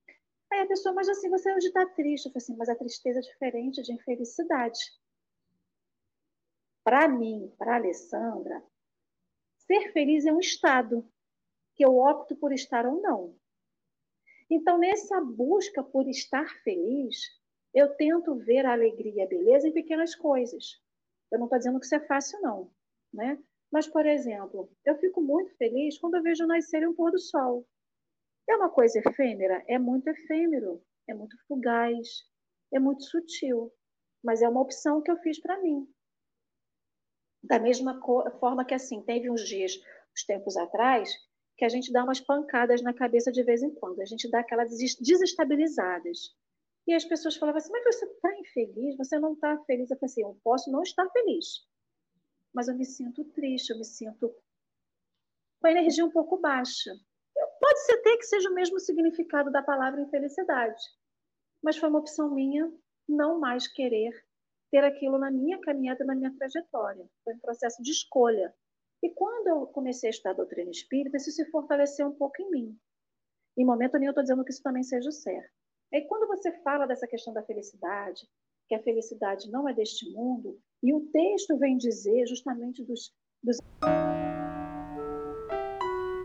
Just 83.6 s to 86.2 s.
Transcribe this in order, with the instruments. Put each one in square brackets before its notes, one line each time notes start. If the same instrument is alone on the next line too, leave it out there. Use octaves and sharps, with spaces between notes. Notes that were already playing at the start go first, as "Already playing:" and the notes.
[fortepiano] E2 D#6 [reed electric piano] D4 F#5 [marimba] D#5
[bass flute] A4
[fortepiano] G4 E5
[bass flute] F#4 [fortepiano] B5